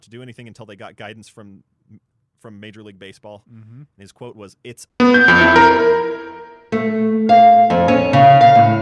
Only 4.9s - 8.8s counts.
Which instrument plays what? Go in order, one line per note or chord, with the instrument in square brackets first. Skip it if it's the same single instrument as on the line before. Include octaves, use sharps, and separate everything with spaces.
[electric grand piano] B3
G6
F2
E4
A#4
[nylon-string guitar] A3
F5
F2
C#4
C#3
F5
A2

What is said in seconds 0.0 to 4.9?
to do anything until they got guidance from from Major League Baseball. mm-hmm. And his quote was, "It's